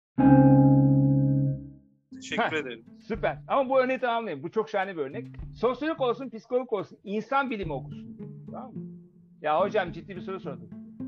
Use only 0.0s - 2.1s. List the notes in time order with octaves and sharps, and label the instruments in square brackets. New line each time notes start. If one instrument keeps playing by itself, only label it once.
[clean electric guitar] C#2 C4 C#4 D#4 C5 G#5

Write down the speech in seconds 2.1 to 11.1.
Teşekkür Heh. ederim. Süper. Ama bu örneği tamamlayayım. Bu çok şahane bir örnek. Sosyolog olsun, psikolog olsun, insan bilimi okusun. Tamam mı? Ya hocam ciddi bir soru sordum.